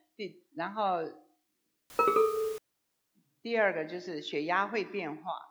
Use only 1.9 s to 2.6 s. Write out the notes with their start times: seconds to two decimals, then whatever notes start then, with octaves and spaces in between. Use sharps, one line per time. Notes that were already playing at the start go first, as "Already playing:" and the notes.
1.99 A#4
2.08 G#4
2.16 A4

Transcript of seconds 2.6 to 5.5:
第二个就是血压会变化，